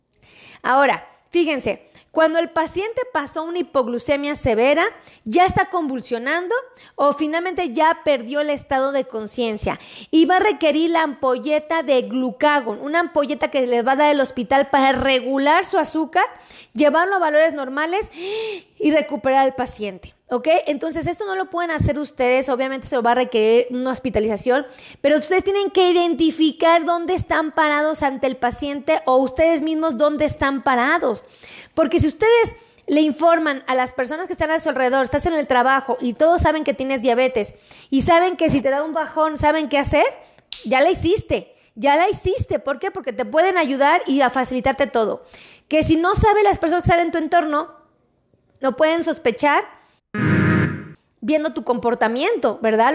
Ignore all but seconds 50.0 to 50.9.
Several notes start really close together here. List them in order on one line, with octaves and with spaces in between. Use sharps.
G#3 B2 D#3 G2 F3